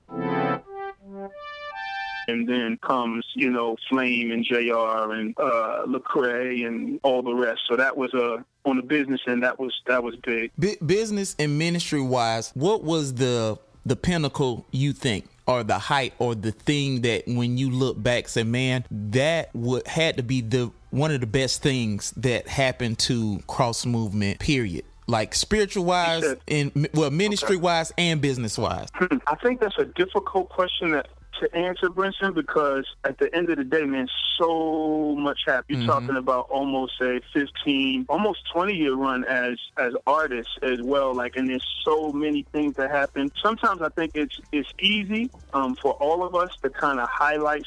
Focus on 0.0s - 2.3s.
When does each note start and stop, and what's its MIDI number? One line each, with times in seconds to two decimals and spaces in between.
0.11 0.54 49
0.11 0.54 53
0.11 0.54 59
0.11 0.54 60
0.11 0.54 64
0.11 0.54 69
0.66 0.89 67
1.01 1.26 55
1.32 1.70 74
1.71 2.23 79
1.71 2.23 81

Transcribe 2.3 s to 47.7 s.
And then comes, you know, Flame and JR and uh, Lecrae and all the rest. So that was a on the business end. That was that was big. B- business and ministry wise, what was the the pinnacle you think? Or the height, or the thing that when you look back, say, man, that would had to be the one of the best things that happened to cross movement. Period like spiritual wise and well ministry wise and business wise i think that's a difficult question that to answer, Brinson, because at the end of the day, man, so much happened. You're Mhm. talking about almost a 15, almost 20 year run as as artists as well. Like, and there's so many things that happen. Sometimes I think it's it's easy um, for all of us to kind of highlight